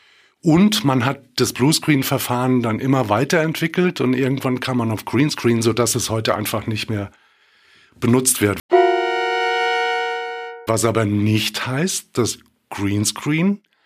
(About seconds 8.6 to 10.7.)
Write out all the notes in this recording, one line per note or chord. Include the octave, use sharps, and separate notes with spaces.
F4 F#4 A#4 F5 F#5